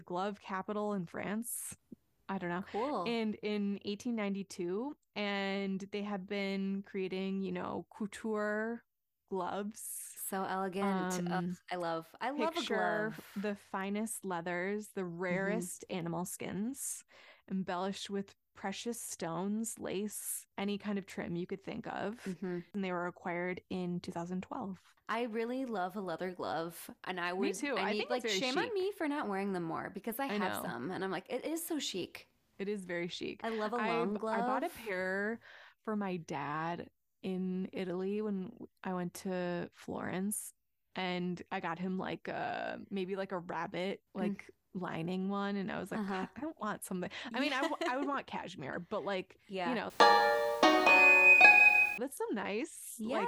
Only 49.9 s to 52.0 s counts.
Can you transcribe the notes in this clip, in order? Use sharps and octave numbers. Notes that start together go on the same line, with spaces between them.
A#4 D5 G#5
D#4 F#4 D#5
F#3 D4 D#7
F#5 G#5